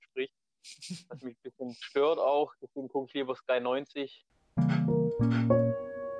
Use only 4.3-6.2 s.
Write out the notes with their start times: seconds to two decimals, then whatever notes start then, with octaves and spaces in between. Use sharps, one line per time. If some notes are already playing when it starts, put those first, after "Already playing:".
4.57 C#3 E3 G3 A#3
4.88 A#4
5.19 A#2 A#3 C#4
5.50 C#5